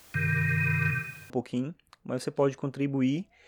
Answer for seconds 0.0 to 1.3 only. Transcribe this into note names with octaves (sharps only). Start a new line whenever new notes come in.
G2 C3 D#3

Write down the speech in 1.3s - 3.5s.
pouquinho, mas você pode contribuir